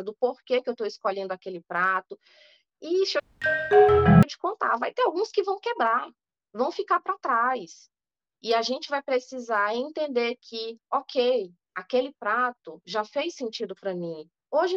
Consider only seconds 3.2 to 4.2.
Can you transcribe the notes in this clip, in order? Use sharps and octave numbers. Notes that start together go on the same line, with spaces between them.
D#5 G6 A#6
G#4 F#5
E2 B2 E6
C3 E3 F3 G3 G#3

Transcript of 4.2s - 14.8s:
eu te contar, vai ter alguns que vão quebrar, vão ficar para trás. E a gente vai precisar entender que, ok, aquele prato já fez sentido para mim. Hoje